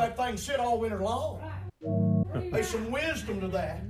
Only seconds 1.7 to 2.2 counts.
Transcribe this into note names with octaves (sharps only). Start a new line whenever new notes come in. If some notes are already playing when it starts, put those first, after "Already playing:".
G#2 D#3 F#3 A3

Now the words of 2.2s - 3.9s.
There's some wisdom to that.